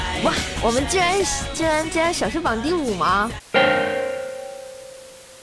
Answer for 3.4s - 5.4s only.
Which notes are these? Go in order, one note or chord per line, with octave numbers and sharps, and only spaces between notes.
A#4 C5 C#5 G5